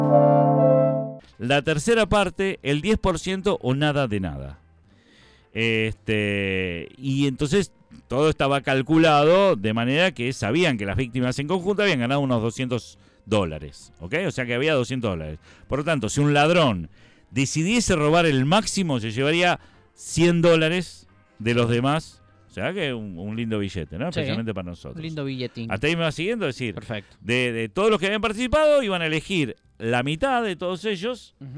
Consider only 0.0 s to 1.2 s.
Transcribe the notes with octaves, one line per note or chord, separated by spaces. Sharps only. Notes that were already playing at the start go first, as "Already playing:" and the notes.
Already playing: D3 A3 C4
D5 F5
C5 E5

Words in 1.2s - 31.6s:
la tercera parte, el 10% o nada de nada. Este, y entonces todo estaba calculado de manera que sabían que las víctimas en conjunto habían ganado unos 200 dólares, ¿ok? O sea que había 200 dólares. Por lo tanto, si un ladrón decidiese robar el máximo, se llevaría 100 dólares de los demás. O sea que un, un lindo billete, ¿no? Sí. Especialmente para nosotros. Un lindo billetín. Hasta ahí me va siguiendo, es decir, Perfecto. de, de todos los que habían participado, iban a elegir la mitad de todos ellos